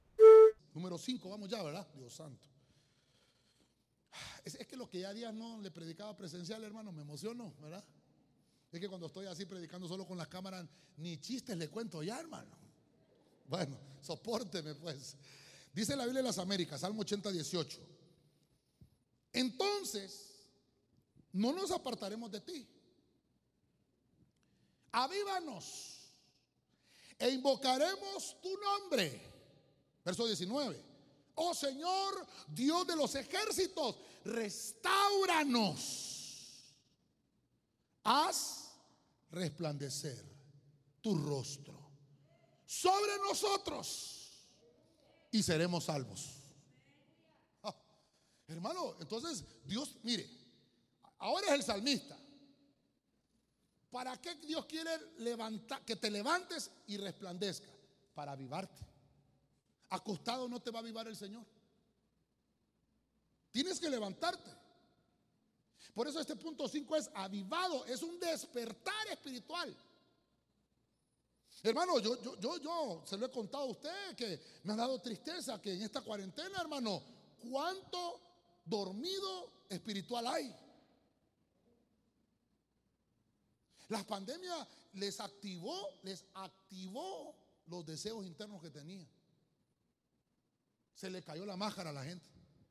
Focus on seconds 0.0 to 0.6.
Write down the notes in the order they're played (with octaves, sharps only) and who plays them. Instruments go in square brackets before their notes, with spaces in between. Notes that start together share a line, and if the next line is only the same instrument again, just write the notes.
[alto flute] A4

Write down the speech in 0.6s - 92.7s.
Número 5, vamos ya, ¿verdad? Dios santo. Es, que lo que ya días no le predicaba presencial, hermano, me emocionó, ¿verdad? Es que cuando estoy así predicando solo con las cámaras, ni chistes le cuento ya, hermano. Bueno, soporteme pues. Dice la Biblia de las Américas, Salmo 80, 18. Entonces, no nos apartaremos de ti. Avívanos e invocaremos tu nombre. Verso 19. Oh Señor, Dios de los ejércitos, restauranos. Haz resplandecer tu rostro sobre nosotros y seremos salvos. Ah, hermano, entonces Dios, mire, ahora es el salmista. ¿Para qué Dios quiere levantar, que te levantes y resplandezca? Para avivarte. Acostado no te va a avivar el Señor. Tienes que levantarte. Por eso este punto 5 es avivado, es un despertar espiritual. Hermano, yo, yo, yo, yo se lo he contado a usted que me ha dado tristeza que en esta cuarentena, hermano, cuánto dormido espiritual hay. La pandemia les activó, les activó los deseos internos que tenían. Se le cayó la máscara a la gente.